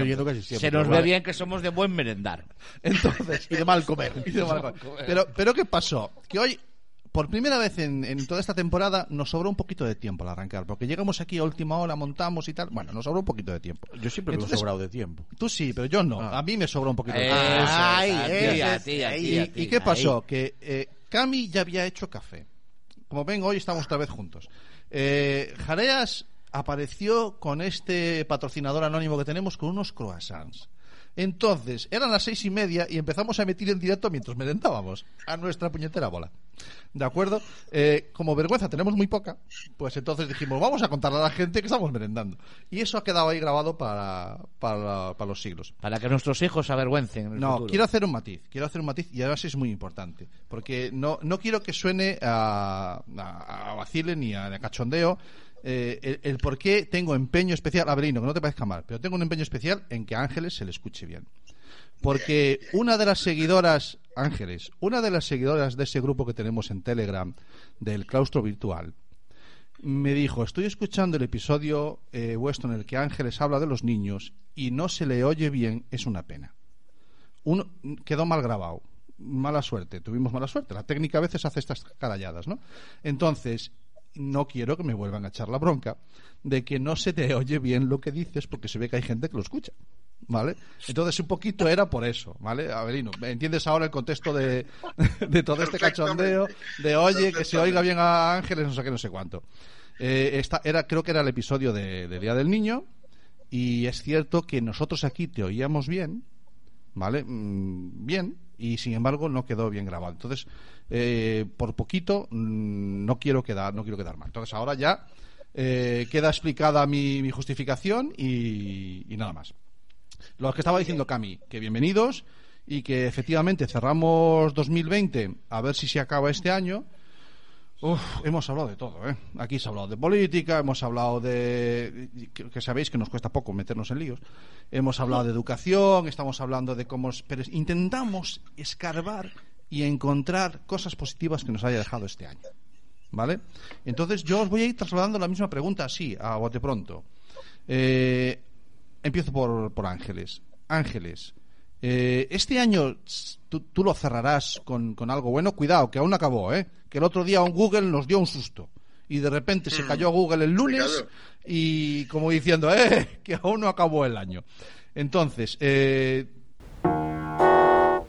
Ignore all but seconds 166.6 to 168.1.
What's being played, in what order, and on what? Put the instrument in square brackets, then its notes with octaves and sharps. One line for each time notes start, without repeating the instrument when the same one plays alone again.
[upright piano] D#2
[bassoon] E2 [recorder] F#4